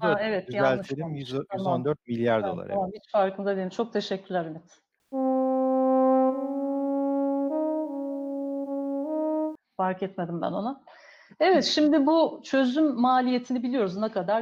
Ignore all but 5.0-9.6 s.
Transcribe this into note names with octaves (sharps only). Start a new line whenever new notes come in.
C4
C#4
D#4
C#4
C#4
D#4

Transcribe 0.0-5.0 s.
Ha, evet, Düzeltelim 114 tamam. milyar tamam, dolar. Tamam, evet. Hiç farkında değilim. Çok teşekkürler Ümit.